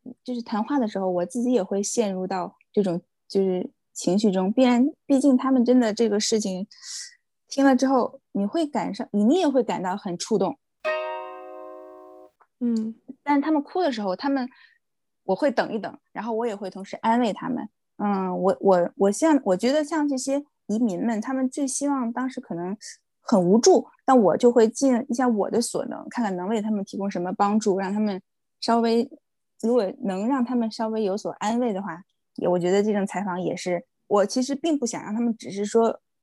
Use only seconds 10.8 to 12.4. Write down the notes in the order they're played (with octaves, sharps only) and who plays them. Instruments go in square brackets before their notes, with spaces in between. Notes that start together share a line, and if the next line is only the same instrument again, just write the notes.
[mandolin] D#4 F#4 C5 A#5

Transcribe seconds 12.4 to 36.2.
嗯。但是他们哭的时候，他们我会等一等，然后我也会同时安慰他们。嗯，我我我像我觉得像这些移民们，他们最希望当时可能很无助，但我就会尽一下我的所能，看看能为他们提供什么帮助，让他们稍微，如果能让他们稍微有所安慰的话，也我觉得这种采访也是，我其实并不想让他们只是说。